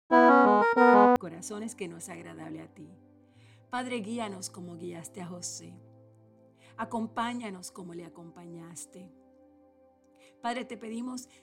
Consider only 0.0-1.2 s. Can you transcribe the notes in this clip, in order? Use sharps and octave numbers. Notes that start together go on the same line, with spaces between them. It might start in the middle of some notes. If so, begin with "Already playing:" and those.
B3 E4
C#4
G#3
A#4
B3 A#4
G#3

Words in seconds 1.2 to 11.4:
corazones que no es agradable a ti. Padre, guíanos como guiaste a José. Acompáñanos como le acompañaste. Padre, te pedimos